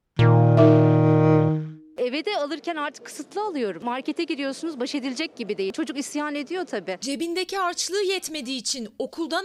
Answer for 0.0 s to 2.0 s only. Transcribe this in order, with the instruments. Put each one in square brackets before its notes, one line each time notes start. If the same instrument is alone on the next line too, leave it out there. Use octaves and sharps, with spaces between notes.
[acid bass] A#2 [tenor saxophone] D#3
[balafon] D#4 A#4 E5